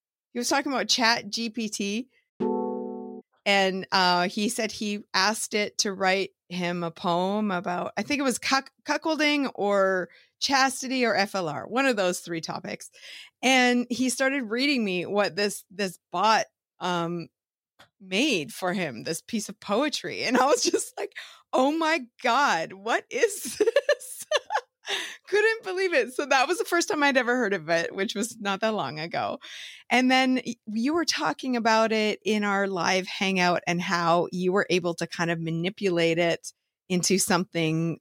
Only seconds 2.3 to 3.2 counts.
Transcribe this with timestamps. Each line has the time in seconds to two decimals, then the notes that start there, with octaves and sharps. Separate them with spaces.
2.40 G#3 B3 F#4 A4